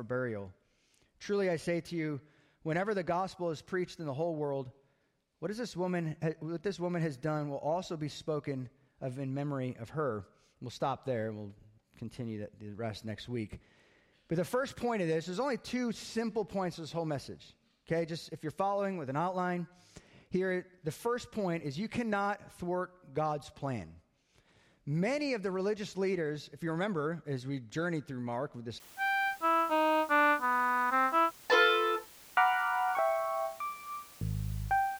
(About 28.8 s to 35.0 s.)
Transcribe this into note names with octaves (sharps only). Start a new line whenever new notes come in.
G5
E4
D#4
D4
B3
C4
E4
F4 A4 B4 A5
F#5 A#5 B5 D6 F6 F#6
E5 G5 C#6
D6
G#1
G5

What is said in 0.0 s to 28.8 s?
burial. Truly I say to you, whenever the gospel is preached in the whole world, what, is this woman, what this woman has done will also be spoken of in memory of her. We'll stop there and we'll continue the rest next week. But the first point of this, there's only two simple points of this whole message. Okay, just if you're following with an outline, here, the first point is you cannot thwart God's plan. Many of the religious leaders, if you remember, as we journeyed through Mark with this